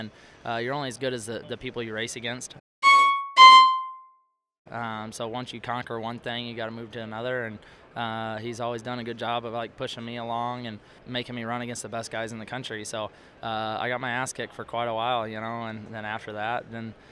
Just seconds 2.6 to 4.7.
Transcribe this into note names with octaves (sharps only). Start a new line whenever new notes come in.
C#6
C6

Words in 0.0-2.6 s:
And uh, you're only as good as the, the people you race against.